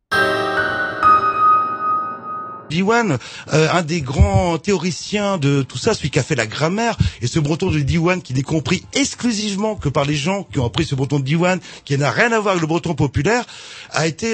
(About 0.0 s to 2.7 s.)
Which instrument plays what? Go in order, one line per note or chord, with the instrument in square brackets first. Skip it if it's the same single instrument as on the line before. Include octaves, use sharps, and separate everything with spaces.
[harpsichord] A2 F#3 C4 D#4 G4 [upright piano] G6
[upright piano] F#6
D#6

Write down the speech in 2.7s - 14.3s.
Diwan, euh, un des grands théoriciens de tout ça, celui qui a fait la grammaire. Et ce breton de Diwan, qui n'est compris exclusivement que par les gens qui ont appris ce breton de Diwan, qui n'a rien à voir avec le breton populaire, a été